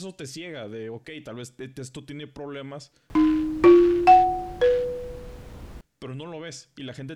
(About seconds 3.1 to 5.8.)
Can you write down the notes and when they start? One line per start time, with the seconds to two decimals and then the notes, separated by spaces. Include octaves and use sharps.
3.15 D#4
3.64 F4
4.07 F#5
4.61 B4